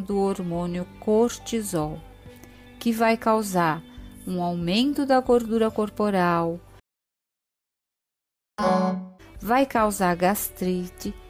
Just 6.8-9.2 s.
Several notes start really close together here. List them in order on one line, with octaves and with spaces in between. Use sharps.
G#3 F#3 D3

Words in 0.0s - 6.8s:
do hormônio cortisol, que vai causar um aumento da gordura corporal,